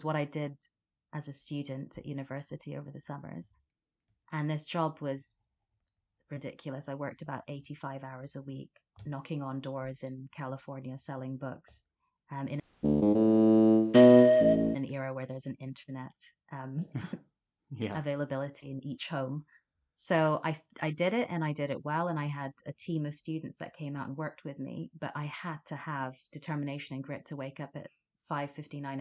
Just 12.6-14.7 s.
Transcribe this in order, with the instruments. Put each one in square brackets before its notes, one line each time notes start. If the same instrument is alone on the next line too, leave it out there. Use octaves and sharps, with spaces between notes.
[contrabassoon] D2
G#2
A2
[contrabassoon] B2 [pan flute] D#5
[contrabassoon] A1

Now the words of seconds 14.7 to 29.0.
an era where there's an internet um, yeah. availability in each home. So I, I did it and I did it well. And I had a team of students that came out and worked with me, but I had to have determination and grit to wake up at 5.59